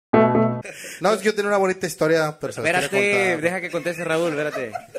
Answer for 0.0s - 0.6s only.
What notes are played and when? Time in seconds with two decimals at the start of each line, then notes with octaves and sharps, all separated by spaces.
0.13 B2 A3
0.35 B2 A3